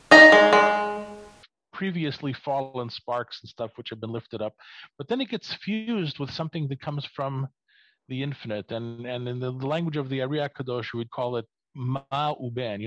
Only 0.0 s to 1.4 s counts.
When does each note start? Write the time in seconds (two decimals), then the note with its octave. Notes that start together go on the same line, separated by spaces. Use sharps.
0.11 D#4 A#5
0.32 G#3
0.53 G#3